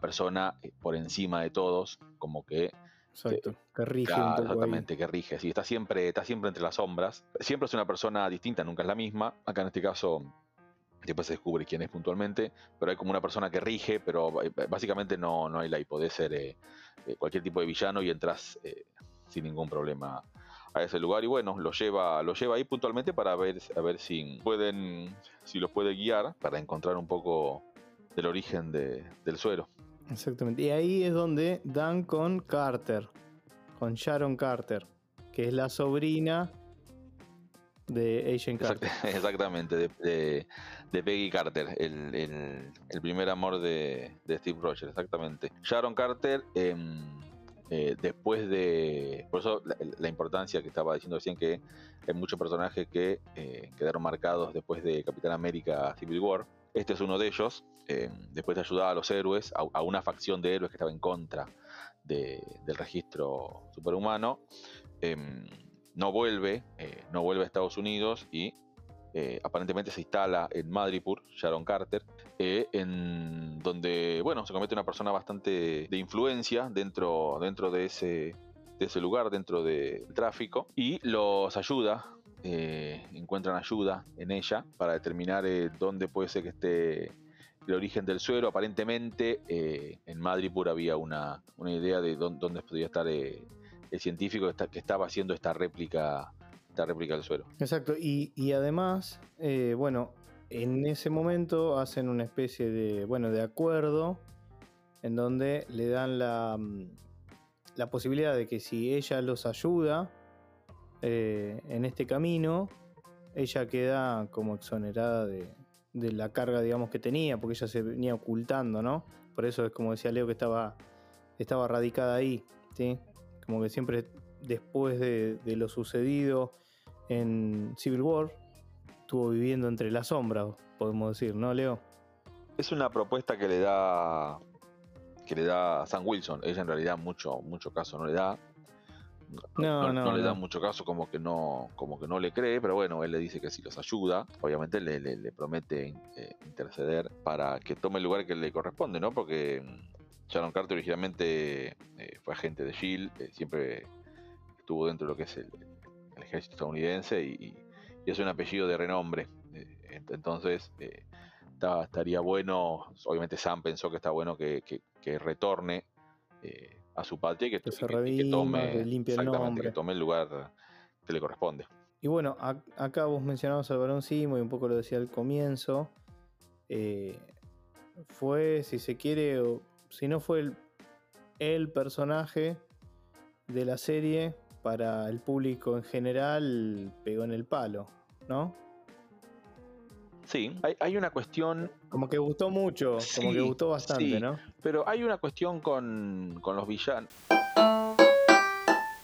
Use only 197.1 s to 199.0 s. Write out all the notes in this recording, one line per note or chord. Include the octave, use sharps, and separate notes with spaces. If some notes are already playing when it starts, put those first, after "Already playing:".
G5
A3
C#5
G4
A5